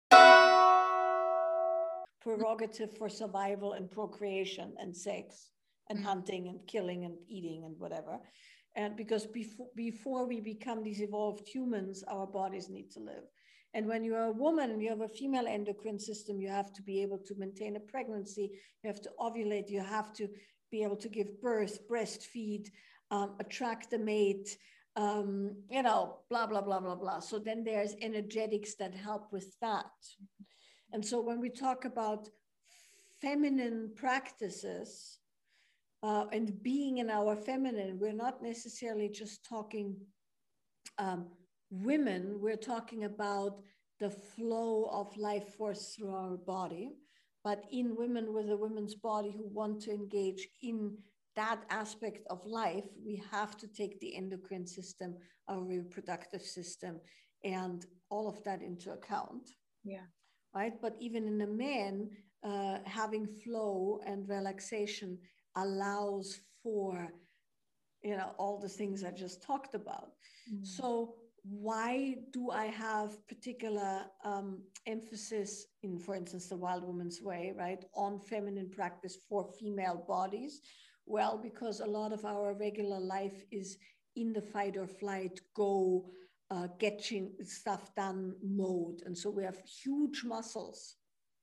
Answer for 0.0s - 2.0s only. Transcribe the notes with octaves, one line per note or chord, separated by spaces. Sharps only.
F#4 B4 E5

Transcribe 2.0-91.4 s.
prerogative for survival and procreation and sex and mm-hmm. hunting and killing and eating and whatever. And because before, before we become these evolved humans, our bodies need to live. And when you're a woman you have a female endocrine system, you have to be able to maintain a pregnancy, you have to ovulate, you have to be able to give birth, breastfeed, um, attract a mate, um, you know, blah, blah, blah, blah, blah. So then there's energetics that help with that. And so when we talk about feminine practices uh, and being in our feminine, we're not necessarily just talking um, women, we're talking about the flow of life force through our body. But in women with a women's body who want to engage in that aspect of life, we have to take the endocrine system, our reproductive system, and all of that into account. Yeah. Right. But even in a man, uh, having flow and relaxation allows for, you know, all the things I just talked about. Mm. So why do I have particular um, emphasis in, for instance, the Wild Woman's Way, right, on feminine practice for female bodies? Well, because a lot of our regular life is in the fight or flight, go, uh, getting stuff done mode. And so we have huge muscles